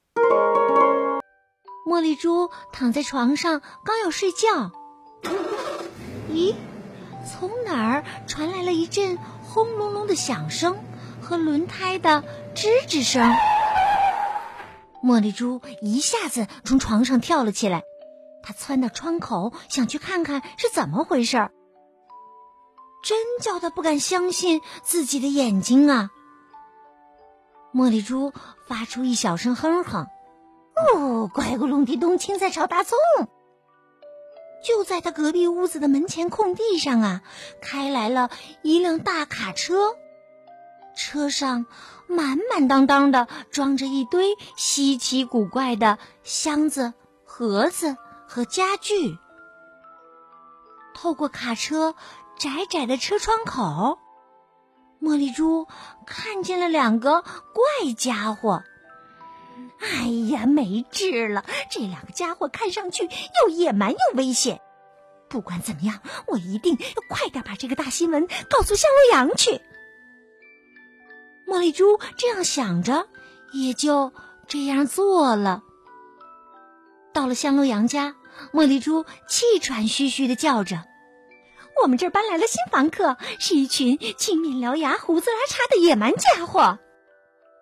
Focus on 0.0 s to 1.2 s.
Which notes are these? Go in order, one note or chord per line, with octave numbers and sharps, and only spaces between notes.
A#4
C5
G#3 C#5
C#5
C#4
C5 C#5